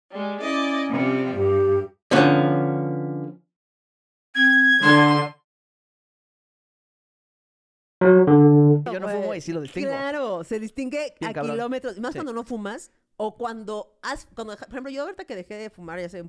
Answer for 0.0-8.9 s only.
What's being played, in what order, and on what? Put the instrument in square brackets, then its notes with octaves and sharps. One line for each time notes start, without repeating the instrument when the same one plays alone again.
[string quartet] G3 G#3
[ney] C#4 [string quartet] E4 D5 D#5
[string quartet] C3 F3 G3
[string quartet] G2 [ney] G4
[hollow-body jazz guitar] D3 F3 B3 C#4
[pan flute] C4 [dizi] G#6
[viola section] D3 [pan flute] D4 [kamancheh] C6
[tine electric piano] F#3
D3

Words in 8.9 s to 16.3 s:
Porque yo no fumo y sí lo distingo. Claro, se distingue Bien a cabrón. kilómetros. Más Sí. cuando no fumas. O cuando has, cuando, por ejemplo, yo ahorita que dejé de fumar ya hace un